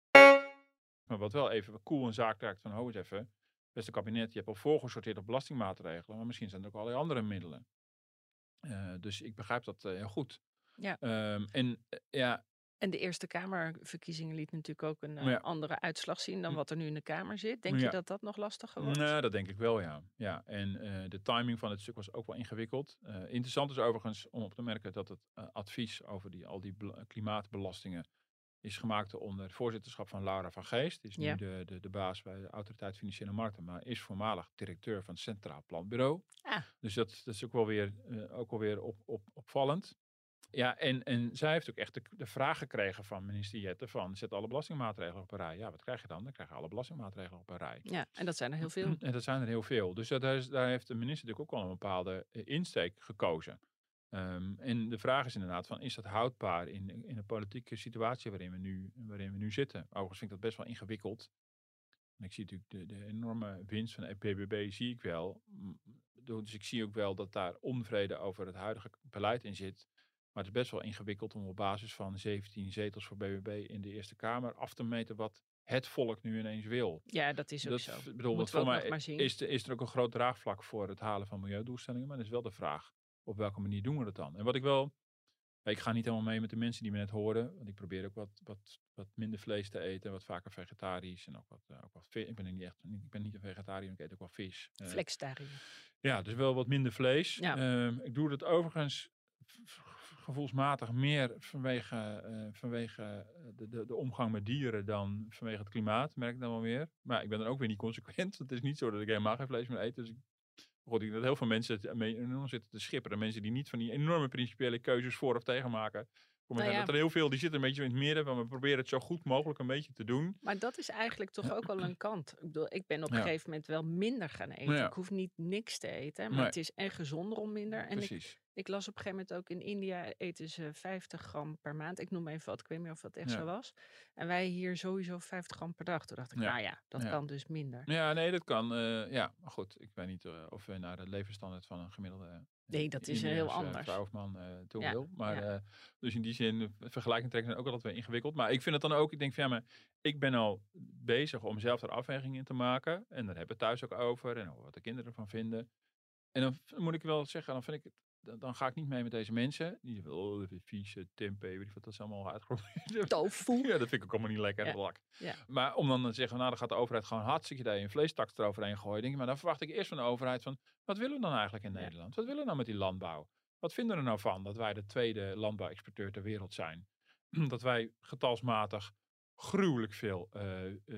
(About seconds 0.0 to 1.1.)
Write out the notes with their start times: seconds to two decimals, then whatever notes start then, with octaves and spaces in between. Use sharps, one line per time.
0.15 C#4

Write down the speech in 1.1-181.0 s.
Maar wat wel even cool een zaak raakt van, ho eens even. Beste kabinet, je hebt al voorgesorteerd op belastingmaatregelen. Maar misschien zijn er ook allerlei andere middelen. Eh, dus ik begrijp dat heel goed. Ja. Ehm, en ja, En de Eerste Kamerverkiezingen liet natuurlijk ook een eh, Ja. andere uitslag zien dan Hm. wat er nu in de Kamer zit. Denk je dat dat nog lastiger wordt? Nou, dat denk ik wel, ja. ja en eh, de timing van het stuk was ook wel ingewikkeld. Eh, interessant is overigens om op te merken dat het eh, advies over die, al die bel- klimaatbelastingen is gemaakt onder het voorzitterschap van Laura van Geest. Die is nu Ja. de, de, de baas bij de Autoriteit Financiële Markten, maar is voormalig directeur van het Centraal Planbureau. Ah. Dus dat, dat is ook wel weer, eh, ook wel weer op, op, opvallend. Ja, en, en zij heeft ook echt de, de vraag gekregen van minister Jette van zet alle belastingmaatregelen op een rij. Ja, wat krijg je dan? Dan krijg je alle belastingmaatregelen op een rij. Ja, en dat zijn er heel veel. En dat zijn er heel veel. Dus dat is, daar heeft de minister natuurlijk ook wel een bepaalde eh, insteek gekozen. Ehm, en de vraag is inderdaad van, is dat houdbaar in, de- in de politieke situatie waarin we, nu, waarin we nu zitten? Overigens vind ik dat best wel ingewikkeld. En ik zie natuurlijk de, de enorme winst van de PBB, zie ik wel. Mm, Dus ik zie ook wel dat daar onvrede over het huidige beleid in zit. Maar het is best wel ingewikkeld om op basis van 17 zetels voor BBB in de Eerste Kamer af te meten wat het volk nu ineens wil. Ja, dat is ook Dat, zo. ik bedoel, voor mij nog maar zien. is, er- is er ook een groot draagvlak voor het halen van milieudoelstellingen. Maar dat is wel de vraag, op welke manier doen we dat dan? En wat ik wel, ik ga niet helemaal mee met de mensen die me net hoorden. Want ik probeer ook wat, wat, wat minder vlees te eten, wat vaker vegetarisch en ook wat, eh, ook wat vis. Ik ben niet echt, niet- ik ben niet een vegetariër, ik eet ook wel vis. Eh, Flexitariër. ja, dus wel wat minder vlees. Ja. Ehm, ik doe dat overigens gevoelsmatig meer vanwege, eh, vanwege eh, de, de, de omgang met dieren dan vanwege het klimaat, merk ik dan wel weer. Maar ik ben dan ook weer niet consequent. Het is niet zo dat ik helemaal geen vlees meer eet. Dus ik, God, ik dat heel veel mensen enorm zitten te schipperen. Mensen die niet van die enorme principiële keuzes voor of tegen maken. Mij Nou ja. dat er heel veel, die zitten een beetje in het midden. Van we proberen het zo goed mogelijk een beetje te doen. Maar dat is eigenlijk toch ook wel een kant. Ik bedoel, ik ben op een Ja. gegeven moment wel minder gaan eten. Ja. Ik hoef niet niks te eten, maar Nee. het is en gezonder om minder. En ik, Precies. ik las op een gegeven moment ook in India eten ze 50 gram per maand. Ik noem even wat, ik weet niet of dat echt zo was. En wij hier sowieso 50 gram per dag. Toen dacht ik, nou ja, dat kan dus minder. Ja, nee, dat kan. eh, ja, maar goed. Ik weet niet eh, of we naar de levensstandaard van een gemiddelde Nee, dat is heel Indiaanse anders. vrouw of man eh toe Ja, wil. Maar, ja. eh, dus in die zin, eh, vergelijking trekken zijn ook altijd weer ingewikkeld. Maar ik vind het dan ook, ik denk van ja, maar ik ben al bezig om zelf er afwegingen in te maken. En daar hebben we het thuis ook over. En over wat de kinderen ervan vinden. En dan moet ik wel zeggen, dan vind ik het. Dan, dan ga ik niet mee met deze mensen. Die zeggen, oh, dat is vieze tempeh, je wat dat is allemaal uitgeprobeerd. Tofu. Ja, dat vind ik ook allemaal niet lekker. Ja. lak. Ja. Maar om dan te zeggen, nou, dan gaat de overheid gewoon hartstikke daar een vleestaks eroverheen gooien. Denk ik, maar dan verwacht ik eerst van de overheid van, wat willen we dan eigenlijk in Ja. Nederland? Wat willen we nou met die landbouw? Wat vinden we er nou van dat wij de tweede landbouwexporteur ter wereld zijn? dat wij getalsmatig gruwelijk veel eh, eh,